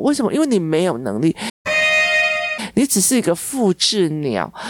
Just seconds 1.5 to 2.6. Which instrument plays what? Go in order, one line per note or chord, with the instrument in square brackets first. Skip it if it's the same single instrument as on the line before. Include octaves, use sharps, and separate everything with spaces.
[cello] D#5 F5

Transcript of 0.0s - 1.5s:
为什么？因为你没有能力，